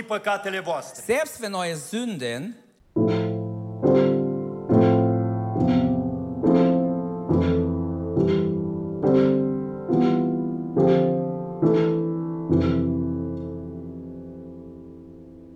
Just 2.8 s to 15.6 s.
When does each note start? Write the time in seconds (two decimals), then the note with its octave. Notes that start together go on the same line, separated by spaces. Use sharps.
2.96 A2 F3 A3 E4
3.82 D3 G3 C4 F4 C5
4.69 A2 F3 A3 C4 F4
5.56 E2 C3 F3
6.43 F3 A3 C4 E4 A4
7.29 F2 E3 A3 E4
8.16 G2 E3 G3
9.02 D3 G3 C4
9.88 E3 G3 B3 F4
10.76 D3 F3 C4 G4
11.62 E3 A3 D4
12.49 F2 C3 E3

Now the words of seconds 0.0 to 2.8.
păcatele voastre. Selbst wenn eure Sünden